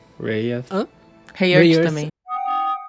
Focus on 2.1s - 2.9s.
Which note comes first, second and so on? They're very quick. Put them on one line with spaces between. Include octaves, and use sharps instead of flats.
F#5 D#6 G5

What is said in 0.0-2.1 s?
Raya. Hey Earth Rare, também.